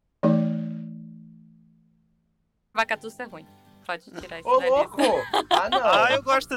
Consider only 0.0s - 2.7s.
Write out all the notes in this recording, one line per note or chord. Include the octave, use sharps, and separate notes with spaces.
E3 A3 D#4 D5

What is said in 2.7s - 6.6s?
vacatuça é ruim. Pode tirar isso Ô, louco! Ah, não. Ah, eu gosto